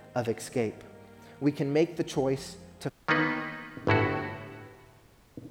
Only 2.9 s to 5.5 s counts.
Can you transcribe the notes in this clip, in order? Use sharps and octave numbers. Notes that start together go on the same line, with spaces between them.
D#3 A#3 B3 D#4 B4
G1 A2 E4 F#4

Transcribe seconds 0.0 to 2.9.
of escape. We can make the choice to